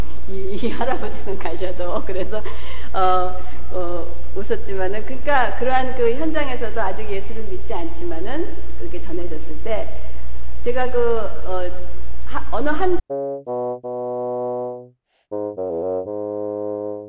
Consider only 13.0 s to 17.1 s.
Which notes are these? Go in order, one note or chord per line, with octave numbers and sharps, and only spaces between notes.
C#3
B2
B2
G#2
F#2
E2
F#2
G#2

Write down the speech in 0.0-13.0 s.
이, 이 할아버지는 가셔도 그래서 어, 어, 웃었지만은 그러니까 그러한 그 현장에서도 아직 예수를 믿지 않지만은 그렇게 전해졌을 때 제가 그 어, 어느 한